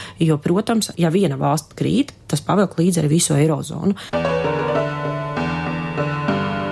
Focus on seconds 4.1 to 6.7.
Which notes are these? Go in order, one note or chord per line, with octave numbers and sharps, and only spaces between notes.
E2 D5
C#5
B4
D3 A#4
A#4
D5
D3 E5
D3
E2
E2
D3
G2